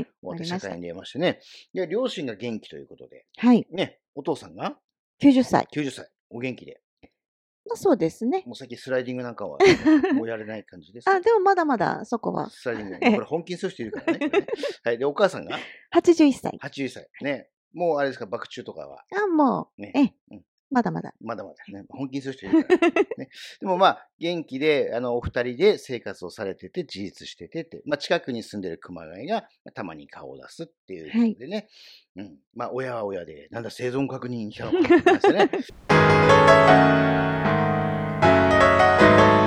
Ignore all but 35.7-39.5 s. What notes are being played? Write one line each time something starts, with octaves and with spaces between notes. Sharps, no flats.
G#1 F#2 D#3 G#3 C#4 G#4 B4
G#4
B4
A4 C#5
C#5 E5
F#2 D#3 A3 C#4 D#5 F#5
G#2 D#3 A3
F#1 F#2 C#3 F#3 A3 E5 G#5
D#5
C#5 E5
D#5 F#5
G#1 G#2 F#3 A3 B4 D#5
A4 C#5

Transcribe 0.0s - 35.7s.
終わって社会に出ましてね。で、両親が元気ということで、はい。ね、お父さんが？90歳。90歳、お元気で、まあそうですね。もう最近スライディングなんかはもうやれない感じです。あ、でもまだまだそこは。スライディング。ええこれ本気にする人いるからね。はい。で、お母さんが？81歳。80歳。ね。もうあれですか、爆中とかは、あ、もう、ねええうんまだまだ。まだまだね。本気にする人いるから、ね。でもまあ、元気で、あの、お二人で生活をされてて、自立しててって、まあ、近くに住んでる熊谷が、たまに顔を出すっていうことでね。うん。まあ、親は親で、なんだ、生存確認したのかって言いましてね。